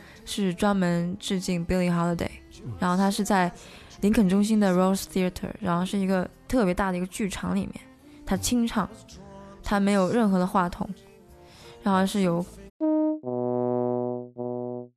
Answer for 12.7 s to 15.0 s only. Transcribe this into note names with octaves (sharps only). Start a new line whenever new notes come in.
D#4
B2
B2